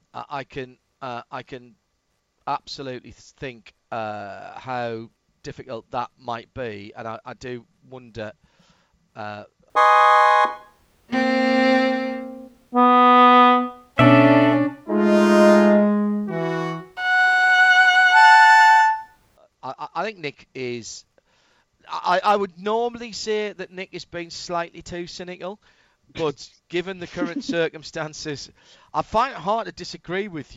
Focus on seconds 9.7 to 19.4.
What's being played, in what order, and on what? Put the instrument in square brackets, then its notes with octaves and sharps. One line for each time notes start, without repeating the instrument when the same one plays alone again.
[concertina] B4 D#5 G#5 C6 C#6 D#6
[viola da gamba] A#3 C4
[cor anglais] B3
[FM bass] B2 [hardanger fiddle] C#4 [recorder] D4 [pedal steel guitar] A4 D5 E5
[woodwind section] G#3 [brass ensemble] A3 D#4 F4
[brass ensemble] E3 F#4
[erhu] F#5
[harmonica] A5